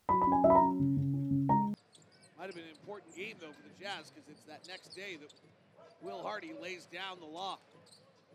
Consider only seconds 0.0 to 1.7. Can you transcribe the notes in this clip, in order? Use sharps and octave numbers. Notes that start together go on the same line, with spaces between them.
F#3 B5
B5
C#4
G#5
F#3 E5
B5
A#5
C#4
C#3
C#3
C#4
C#3
G#3 A#5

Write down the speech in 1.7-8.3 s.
Might have been an important game, though, for the Jazz because it's that next day that Will Hardy lays down the law.